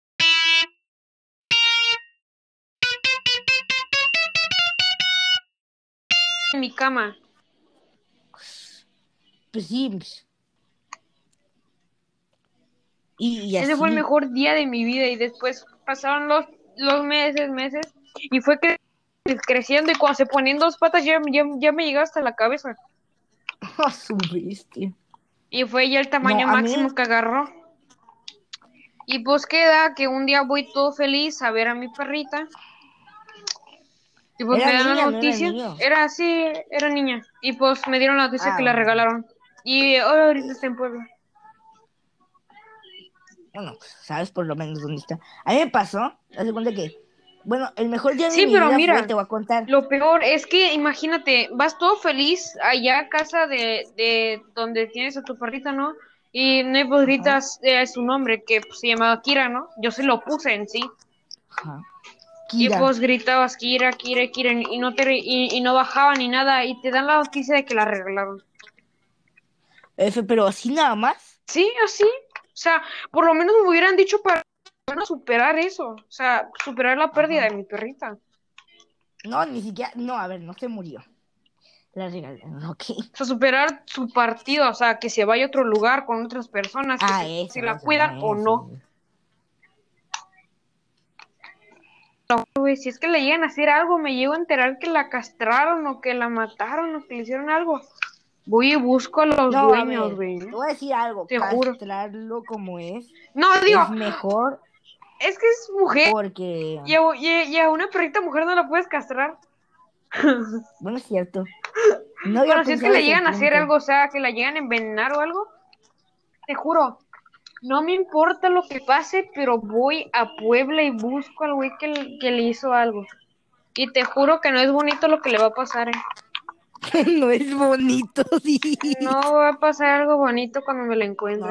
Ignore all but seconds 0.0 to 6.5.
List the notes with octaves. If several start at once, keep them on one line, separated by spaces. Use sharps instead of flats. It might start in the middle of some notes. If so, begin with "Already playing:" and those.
E4
A#4
B4
C5
B4
C5
C5
C#5
E5
E5
F#5
F5
F#5
F#5
F5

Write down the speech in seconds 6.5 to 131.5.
en mi cama. Pues sí. pues. Y, y Ese fue el así. mejor día de mi vida y después pasaron los, los meses, meses y fue cre- creciendo y cuando se ponían dos patas ya, ya, ya me llegaba hasta la cabeza. Ah, su bestia. Y fue ya el tamaño No, a mí- máximo que agarró. Y pues queda que un día voy todo feliz a ver a mi perrita. Y pues ¿Era me dan niña, la no era noticia. Era así, era niña. Y pues me dieron la noticia Ah, que la regalaron. Y ahorita está en Puebla. Bueno, pues, sabes por lo menos dónde está. A mí me pasó, haz de cuenta que, bueno, el mejor día de Sí, mi pero vida mira, fue, te voy a contar. Lo peor es que imagínate, vas todo feliz allá a casa de, de donde tienes a tu perrita, ¿no? Y no hay gritas eh, su nombre, que pues, se llamaba Kira, ¿no? Yo se lo puse en sí. Ajá. Y pues gritabas Kira, Kira, Kira, y no te y, y no bajaba ni nada, y te dan la noticia de que la regalaron. F, pero así nada más. Sí, así. O sea, por lo menos me hubieran dicho para bueno, superar eso. O sea, superar la pérdida Ajá. de mi perrita. No, ni siquiera, no, a ver, no se murió. La regalaron, ok. O sea, superar su partido, o sea, que se vaya a otro lugar con otras personas, que Ah, se- eso. si la eso, cuidan o eso. no. Güey, si es que le llegan a hacer algo, me llego a enterar que la castraron o que la mataron o que le hicieron algo. Voy y busco a los No, dueños, güey. te voy a decir algo. Te juro. Como es No, digo, es mejor es que es mujer. porque, Y a, y- y a una perrita mujer no la puedes castrar. bueno, es cierto. No Pero si es que le llegan a hacer algo, o sea, que la llegan a envenenar o algo, te juro, no me importa lo que pase, pero voy a Puebla y busco al güey que, le- que le hizo algo. Y te juro que no es bonito lo que le va a pasar, eh. no es bonito, sí. No va a pasar algo bonito cuando me lo encuentre.